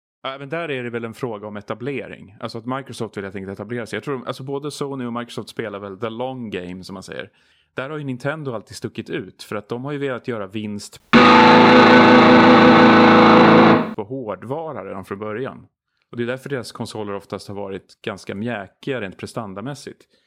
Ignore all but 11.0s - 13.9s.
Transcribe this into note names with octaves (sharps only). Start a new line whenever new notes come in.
A2 B3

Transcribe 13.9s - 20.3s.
på hårdvara redan från början. Och det är därför deras konsoler oftast har varit ganska mjäkiga rent prestandamässigt.